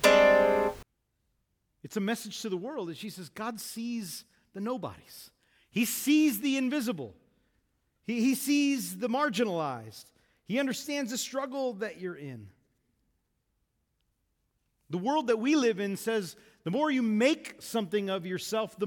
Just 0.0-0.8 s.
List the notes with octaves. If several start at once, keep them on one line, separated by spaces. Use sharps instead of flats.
G3 G#3 C4 D4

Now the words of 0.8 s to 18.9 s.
it's a message to the world. And she says, God sees the nobodies, He sees the invisible, He, he sees the marginalized, He understands the struggle that you're in. The world that we live in says the more you make something of yourself, the